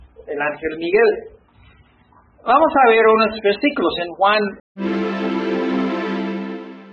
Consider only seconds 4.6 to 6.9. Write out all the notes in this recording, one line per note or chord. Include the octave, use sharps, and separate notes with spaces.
G3 C4 E4 F4 A4